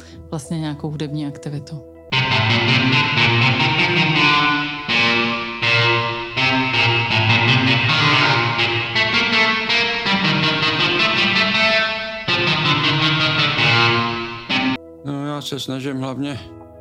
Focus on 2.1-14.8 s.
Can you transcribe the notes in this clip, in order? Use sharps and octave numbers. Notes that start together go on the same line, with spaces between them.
C3
A2
A#2
C3
D3
A#2
C3
D#3
F3
D#3
D3
A#2
A#2
C3
A#2
A2
A#2
C3
A#2
D#3
D3
C3
A#2
A#2
A3
A#3
A3
A#3
G3
D#3
D#3
D#3
F3
A3
G3
A3
A3
F3
D#3
D3
D#3
D#3
D#3
D3
A#2
C3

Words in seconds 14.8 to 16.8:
No já se snažím hlavně